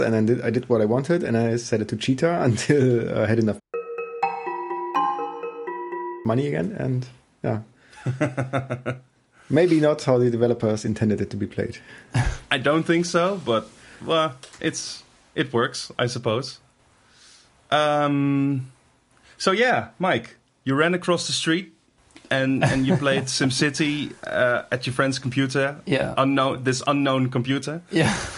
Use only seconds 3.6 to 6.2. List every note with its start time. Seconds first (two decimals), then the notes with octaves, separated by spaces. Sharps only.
3.74 A#4
3.98 A#4
4.23 A#4 G5 A#5
4.46 F4
4.70 F4
4.95 D4 A5 C6
5.19 A#4
5.43 A#4
5.67 F4
5.92 F4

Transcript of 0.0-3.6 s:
and then did, I did what I wanted and I set it to cheetah until I had enough